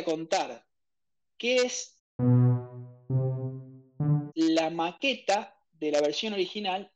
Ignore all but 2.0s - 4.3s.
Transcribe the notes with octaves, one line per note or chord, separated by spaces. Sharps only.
B2
C3
D3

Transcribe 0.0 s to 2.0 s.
voy a contar, que es